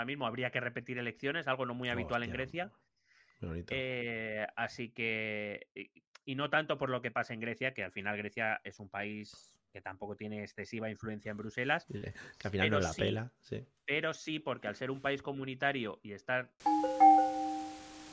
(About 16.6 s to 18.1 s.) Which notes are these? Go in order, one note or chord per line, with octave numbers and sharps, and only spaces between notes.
D#4 G#5
C5
D#4 G5
C5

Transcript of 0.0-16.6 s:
mismo, habría que repetir elecciones, algo no muy habitual en Grecia. Eh, así que, y no tanto por lo que pasa en Grecia, que al final Grecia es un país que tampoco tiene excesiva influencia en Bruselas. Que al final no la pela, sí. Pero sí, porque al ser un país comunitario y estar